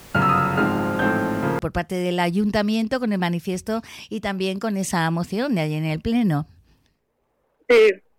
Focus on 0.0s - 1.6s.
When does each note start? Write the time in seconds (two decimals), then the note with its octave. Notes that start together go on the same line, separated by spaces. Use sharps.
0.14 G1 F#2 C#3 F6
0.22 E6
0.29 D#6
0.38 E6
0.57 G#1 G#2 F3 G#3 C4 F6
0.99 A1 G#2 F3 A3 C4 G6
1.43 C#3 F3 A#3